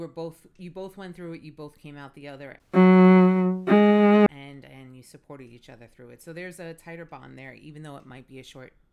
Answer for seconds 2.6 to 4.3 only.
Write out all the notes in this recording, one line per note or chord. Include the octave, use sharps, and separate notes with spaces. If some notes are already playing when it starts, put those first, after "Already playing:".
F#3
G#3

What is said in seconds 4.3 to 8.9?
end and you supported each other through it. So there's a tighter bond there even though it might be a short